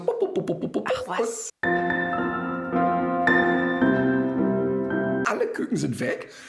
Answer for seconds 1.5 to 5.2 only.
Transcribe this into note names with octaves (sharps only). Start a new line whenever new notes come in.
F3 C4 F4 A6
A6
E6
F3 C4 F4 F6
F3 C4 F4
F3 C4 F4 A6
C3 G3 C4 E4 G6
C3 G3 C4 E4
C3 G3 C4 E4 G6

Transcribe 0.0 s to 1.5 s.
Ach, was?